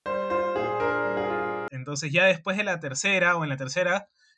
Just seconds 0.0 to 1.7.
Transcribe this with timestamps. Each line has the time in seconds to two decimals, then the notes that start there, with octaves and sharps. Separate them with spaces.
0.06 G3 C5
0.30 F4 C5
0.55 A#2 G#4
0.80 D4 A#4
1.04 G3
1.17 G#4
1.30 F4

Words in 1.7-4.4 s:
Entonces ya después de la tercera o en la tercera,